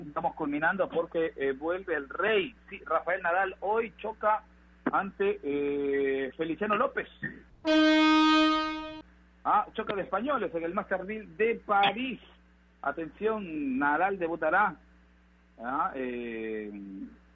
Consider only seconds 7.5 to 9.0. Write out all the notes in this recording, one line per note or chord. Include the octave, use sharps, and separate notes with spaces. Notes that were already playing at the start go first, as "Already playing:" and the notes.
D#4